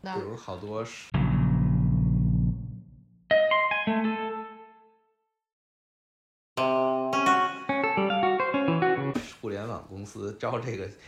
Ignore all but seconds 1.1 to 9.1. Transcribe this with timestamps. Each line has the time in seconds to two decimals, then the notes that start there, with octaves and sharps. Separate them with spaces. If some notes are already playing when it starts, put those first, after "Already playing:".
1.14 A#1 C#3 F#3
3.31 D#5
3.51 C6
3.71 G#5
3.87 A3
4.05 A4
6.57 C3
7.13 C#4
7.26 F#4
7.69 C#4
7.84 A4
7.97 G3
8.10 F5
8.23 F#4
8.40 C5
8.54 C#4
8.68 E3
8.82 F#4
8.97 C#3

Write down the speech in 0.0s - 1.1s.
那比如好多